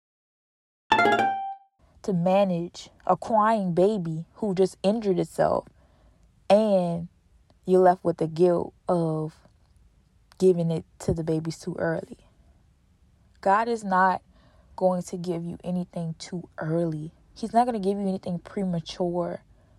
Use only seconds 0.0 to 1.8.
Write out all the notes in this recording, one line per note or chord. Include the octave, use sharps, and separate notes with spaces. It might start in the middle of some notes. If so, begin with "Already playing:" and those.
A5
F5
G#4
F5
G5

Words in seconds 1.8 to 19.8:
to manage a crying baby who just injured itself. And you're left with the guilt of giving it to the babies too early. God is not going to give you anything too early. He's not going to give you anything premature.